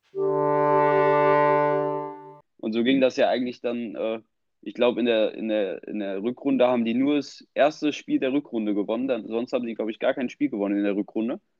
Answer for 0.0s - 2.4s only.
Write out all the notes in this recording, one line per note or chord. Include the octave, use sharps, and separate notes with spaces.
D3 G4